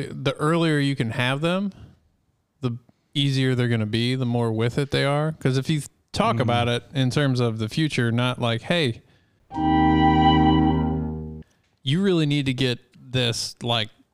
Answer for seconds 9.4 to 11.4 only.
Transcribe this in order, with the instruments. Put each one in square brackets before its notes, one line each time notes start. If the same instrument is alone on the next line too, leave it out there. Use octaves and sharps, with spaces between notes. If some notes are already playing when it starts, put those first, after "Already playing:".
[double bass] D#2 [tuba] C4 [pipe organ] D#4 [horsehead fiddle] G5 B5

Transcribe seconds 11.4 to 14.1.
you really need to get this like